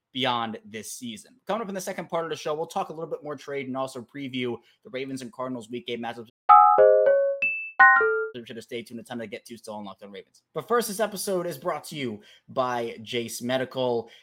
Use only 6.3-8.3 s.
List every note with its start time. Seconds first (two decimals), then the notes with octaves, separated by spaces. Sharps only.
6.49 F#5 G#5 D#6 E6
6.78 G#4 C5 D#5
7.06 C#5
7.42 E7
7.80 G5 C6 F#6 A#6
7.96 A4 F6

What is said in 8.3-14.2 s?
We should have stayed tuned. A ton to get to still unlocked on Ravens. But first, this episode is brought to you by Jase Medical.